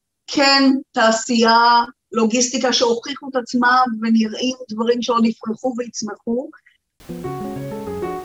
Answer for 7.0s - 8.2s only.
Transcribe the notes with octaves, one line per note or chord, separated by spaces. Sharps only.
F3 B3
C#3 F#4
G#3 C#4
C#3 C#5
G#3 C#4 A4
F#2 G#4
F3 B3 D4 F#4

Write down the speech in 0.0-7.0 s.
כן תעשייה, לוגיסטיקה שהוכיחו את עצמם ונראים דברים שעוד יפרחו ויצמחו,